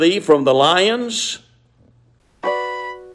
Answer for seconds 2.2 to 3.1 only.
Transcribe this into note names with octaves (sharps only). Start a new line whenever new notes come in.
F#4 B4 D5 B5